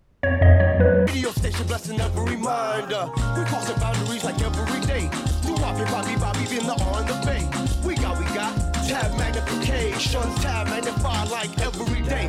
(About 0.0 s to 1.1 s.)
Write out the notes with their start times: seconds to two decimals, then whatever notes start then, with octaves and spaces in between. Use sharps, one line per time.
0.23 F2 C#5
0.41 F2 D#5
0.60 F#3 C#5
0.80 F#3 B4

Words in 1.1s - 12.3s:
Radio station blessing every mind. Uh, we crossing boundaries like every day. Do Bobby, Bobby, Bobby, being the on the bay. We got, we got tab magnification, tab magnify like every day.